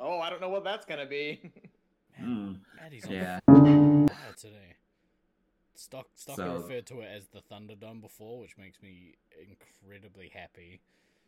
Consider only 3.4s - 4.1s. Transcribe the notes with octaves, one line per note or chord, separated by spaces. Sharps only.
C#3
D3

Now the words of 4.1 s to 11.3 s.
fire today. Stock Stocker So- referred to it as the Thunderdome before, which makes me incredibly happy.